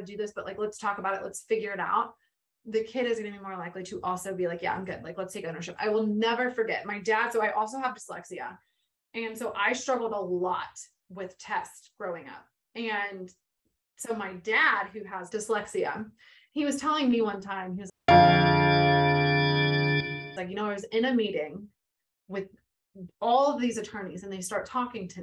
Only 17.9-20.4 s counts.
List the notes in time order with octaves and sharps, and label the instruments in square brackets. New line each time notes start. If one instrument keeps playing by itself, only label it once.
[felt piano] F2 F5 [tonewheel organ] D3 D4 G#4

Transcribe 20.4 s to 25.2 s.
like, you know, I was in a meeting with all of these attorneys and they start talking to